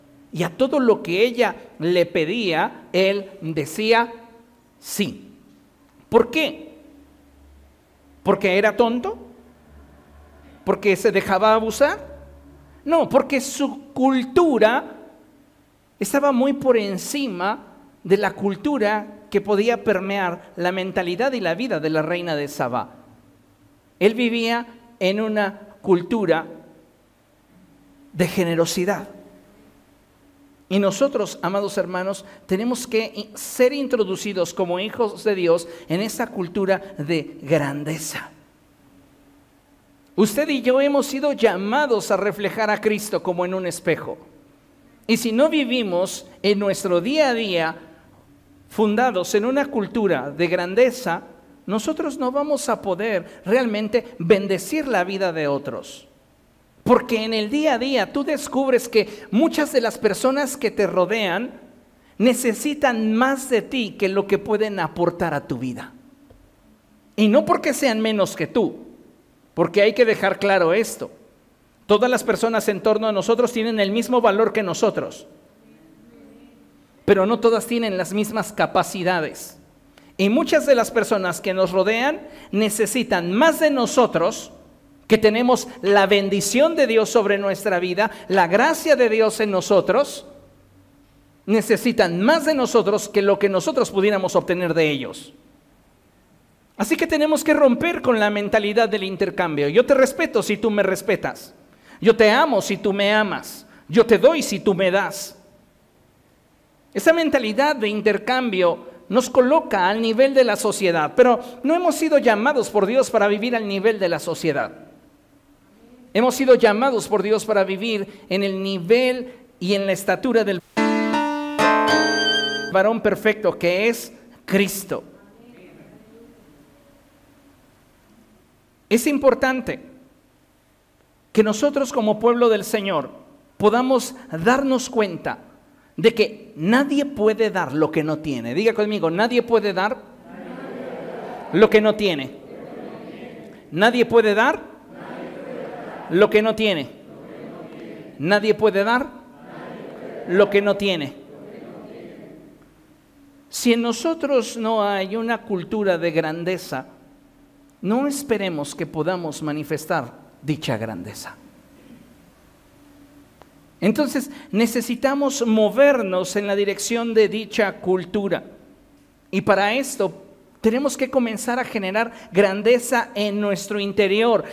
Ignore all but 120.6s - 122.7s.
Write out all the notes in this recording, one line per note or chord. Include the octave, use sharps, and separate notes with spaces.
A3 D4 E4
D4 A#5
A3 D4 C5 D#5
C#3 D#4 G6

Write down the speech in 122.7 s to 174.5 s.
varón perfecto que es Cristo. Es importante que nosotros como pueblo del Señor podamos darnos cuenta de que nadie puede dar lo que no tiene. Diga conmigo, nadie puede dar lo que no tiene. Nadie puede dar lo que no tiene. Nadie puede dar lo que no tiene. Si en nosotros no hay una cultura de grandeza, no esperemos que podamos manifestar dicha grandeza. Entonces necesitamos movernos en la dirección de dicha cultura. Y para esto tenemos que comenzar a generar grandeza en nuestro interior.